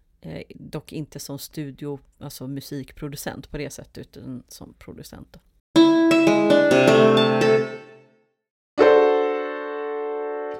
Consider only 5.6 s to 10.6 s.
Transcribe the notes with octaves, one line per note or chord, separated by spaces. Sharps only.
E4
E5
G#3
D4
C3
A3
A5
A4
D4 F#4 A4 C5